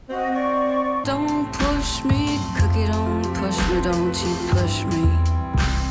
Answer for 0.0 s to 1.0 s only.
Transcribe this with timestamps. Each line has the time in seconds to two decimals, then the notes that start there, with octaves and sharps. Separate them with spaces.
0.09 C4 F#4 D#5
0.33 D5 C#6